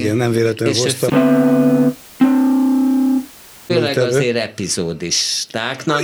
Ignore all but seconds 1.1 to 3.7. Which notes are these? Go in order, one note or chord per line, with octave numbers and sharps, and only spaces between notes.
D3 B3 C4 E5
C4 D4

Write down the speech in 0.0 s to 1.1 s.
igen, nem véletlenül és hoztam.